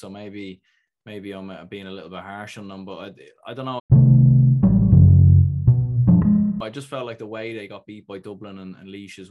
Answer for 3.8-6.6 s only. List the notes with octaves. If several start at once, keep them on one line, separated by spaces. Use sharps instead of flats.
C3 D#3 A3
A1 F#3 G3
F#2 C#3 F3
B2
G2 F3
G#3